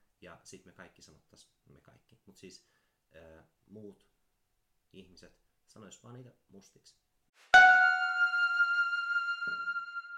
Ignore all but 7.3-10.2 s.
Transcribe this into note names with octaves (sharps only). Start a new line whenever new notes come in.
F#5 F6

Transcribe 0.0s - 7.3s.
Ja sitten me kaikki sanottaisiin, me kaikki, mutta siis öö, muut ihmiset sanois vaan niitä mustiksi.